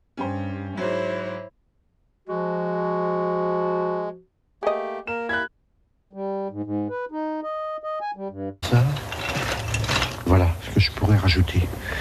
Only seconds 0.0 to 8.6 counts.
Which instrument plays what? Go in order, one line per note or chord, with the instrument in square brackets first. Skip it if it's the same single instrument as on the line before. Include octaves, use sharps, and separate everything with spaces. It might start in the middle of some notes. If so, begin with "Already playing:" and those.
[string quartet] G2 [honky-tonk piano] C#4 G4 C5
[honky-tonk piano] G#2 F#3 [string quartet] E4 C5 C#5
[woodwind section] F3 F#4 [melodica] G#3
[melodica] A3 A#3 [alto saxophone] G4 [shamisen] G#4 D#5
[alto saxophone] A#3 [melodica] A#4 [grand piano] E7
[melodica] E4 B5 [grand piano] F#6 G#6
[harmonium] G3
G#2
G#2
B4
D#4
D#5
D#5
G#5
G3
G2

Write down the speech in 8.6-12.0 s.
ça. Rajouter.